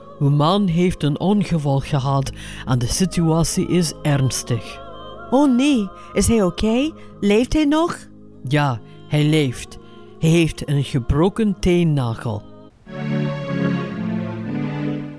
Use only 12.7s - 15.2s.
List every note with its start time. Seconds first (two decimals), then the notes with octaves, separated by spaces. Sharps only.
12.84 D3 F#3 A3 C#5
13.36 F#2 C#3 F3 G#3 C#4
13.88 A2 F3 A3
14.41 D3 G#3 B3 D4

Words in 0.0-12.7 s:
uw man heeft een ongeval gehad en de situatie is ernstig. Oh nee, is hij oké? Leeft hij nog? Ja, hij leeft. Hij heeft een gebroken teennagel.